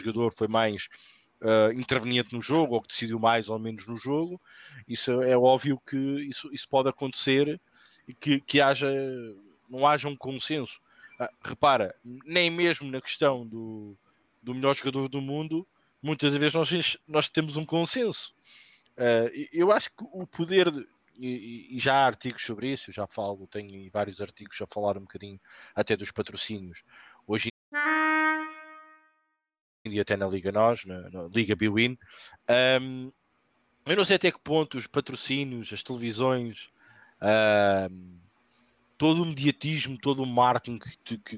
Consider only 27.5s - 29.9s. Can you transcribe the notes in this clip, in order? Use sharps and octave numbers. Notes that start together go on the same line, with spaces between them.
D4
D#4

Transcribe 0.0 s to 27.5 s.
jogador foi mais uh, interveniente no jogo ou que decidiu mais ou menos no jogo, isso é óbvio que isso, isso pode acontecer e que, que haja, não haja um consenso. Uh, repara, nem mesmo na questão do, do melhor jogador do mundo, muitas vezes nós, nós temos um consenso. Uh, eu acho que o poder, de, e, e, já há artigos sobre isso, já falo, tenho vários artigos a falar um bocadinho até dos patrocínios, hoje